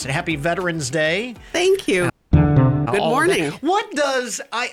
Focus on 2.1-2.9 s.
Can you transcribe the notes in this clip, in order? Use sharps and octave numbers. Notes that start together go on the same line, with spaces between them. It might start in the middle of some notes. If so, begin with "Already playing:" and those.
E2 D3
C3